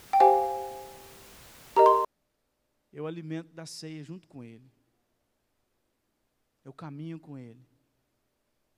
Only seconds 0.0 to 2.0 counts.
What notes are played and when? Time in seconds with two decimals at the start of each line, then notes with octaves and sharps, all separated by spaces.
0.13 G5
0.20 G4 C5 F5 G#5
1.76 G4 A#4 D#5 A#5
1.86 C6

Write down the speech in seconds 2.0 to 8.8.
Eu alimento da ceia junto com ele. Eu caminho com ele.